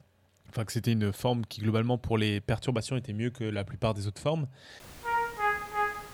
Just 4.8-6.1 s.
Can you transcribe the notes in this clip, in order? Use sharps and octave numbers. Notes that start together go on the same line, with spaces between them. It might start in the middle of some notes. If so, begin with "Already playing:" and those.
A#4
G#4
G#4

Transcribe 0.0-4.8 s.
Enfin, que c'était une forme qui globalement pour les perturbations était mieux que la plupart des autres formes.